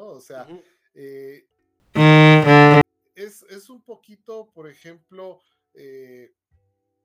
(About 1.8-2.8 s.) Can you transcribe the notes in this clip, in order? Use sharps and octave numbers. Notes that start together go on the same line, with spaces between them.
D#3
D3